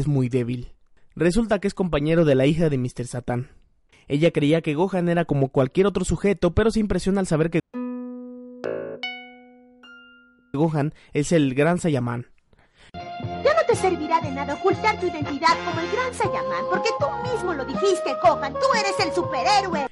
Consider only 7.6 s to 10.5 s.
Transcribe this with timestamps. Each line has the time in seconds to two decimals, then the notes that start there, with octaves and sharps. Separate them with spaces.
7.74 B3
8.64 A1
9.03 F#5
9.83 F6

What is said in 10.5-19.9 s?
Gohan es el gran Saiyaman. Ya no te servirá de nada ocultar tu identidad como el gran Saiyaman, porque tú mismo lo dijiste, Gohan, tú eres el superhéroe.